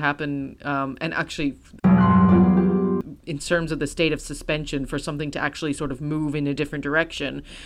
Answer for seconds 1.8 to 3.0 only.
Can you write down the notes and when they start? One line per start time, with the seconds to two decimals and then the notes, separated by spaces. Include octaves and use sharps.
1.84 B1 E2 F#3 G3 D7
1.98 G2 C6 F#6
2.29 B3 F4 G#4 D5
2.57 G4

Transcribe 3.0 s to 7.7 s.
in terms of the state of suspension for something to actually sort of move in a different direction